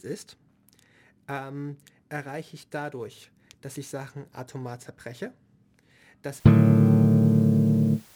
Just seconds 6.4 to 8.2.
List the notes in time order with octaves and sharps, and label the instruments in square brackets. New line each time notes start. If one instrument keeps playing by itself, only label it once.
[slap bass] A2 D3 D#3 F#3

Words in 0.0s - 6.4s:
ist, ähm, erreiche ich dadurch, dass ich Sachen atomar zerbreche, dass